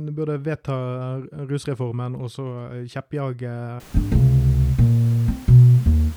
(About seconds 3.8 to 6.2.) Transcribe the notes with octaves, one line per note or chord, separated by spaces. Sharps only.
G#1 D4
C#2 C3
A#2
C4
B2
D#2